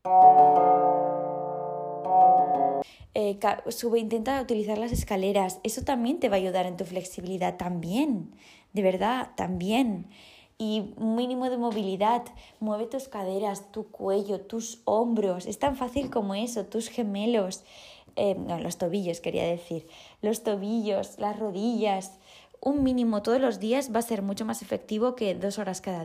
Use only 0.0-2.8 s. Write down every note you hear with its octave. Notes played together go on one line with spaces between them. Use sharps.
F#3
D3
D3
F3
F#3
F3
D3
C#3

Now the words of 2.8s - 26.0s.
Eh, sube, intenta utilizar las escaleras. Eso también te va a ayudar en tu flexibilidad, también. De verdad, también. Y un mínimo de movilidad. Mueve tus caderas, tu cuello, tus hombros. Es tan fácil como eso, tus gemelos. Eh, no, los tobillos quería decir. Los tobillos, las rodillas. Un mínimo todos los días va a ser mucho más efectivo que dos horas cada